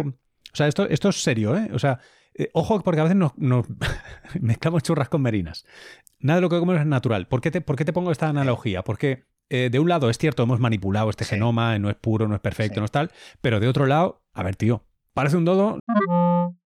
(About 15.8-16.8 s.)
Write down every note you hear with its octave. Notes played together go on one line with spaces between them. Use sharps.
A#3
G#3
G4
F3